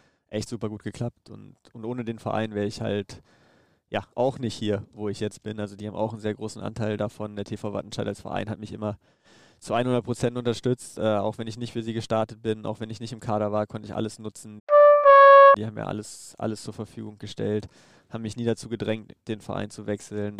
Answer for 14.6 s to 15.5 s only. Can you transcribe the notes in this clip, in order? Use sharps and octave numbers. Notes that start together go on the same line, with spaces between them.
D5
C#5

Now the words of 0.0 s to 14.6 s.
echt super gut geklappt. Und, und ohne den Verein wäre ich halt ja auch nicht hier, wo ich jetzt bin. Also die haben auch einen sehr großen Anteil davon. Der TV Wattenscheid als Verein hat mich immer zu 100 Prozent unterstützt, äh, auch wenn ich nicht für sie gestartet bin, auch wenn ich nicht im Kader war, konnte ich alles nutzen.